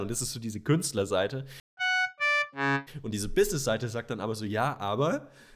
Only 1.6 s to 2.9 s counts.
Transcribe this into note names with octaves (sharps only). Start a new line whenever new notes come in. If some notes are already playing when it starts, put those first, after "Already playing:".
F#5
D5
C#3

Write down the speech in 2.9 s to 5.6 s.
Und diese Businessseite sagt dann aber so, ja, aber